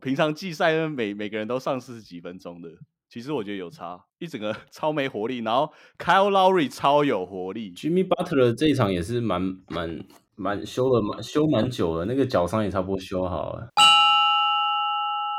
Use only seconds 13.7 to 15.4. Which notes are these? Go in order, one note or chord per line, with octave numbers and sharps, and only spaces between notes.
G#5 E6 F7 F#7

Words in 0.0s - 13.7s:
平常季赛每每个人都上四十几分钟的。其实我觉得有差，一整个 超没活力，然后 Kyle Lowry 超有活力，Jimmy Butler 这一场也是蛮蛮 蛮修了蛮修蛮久了，那个脚伤也差不多修好了。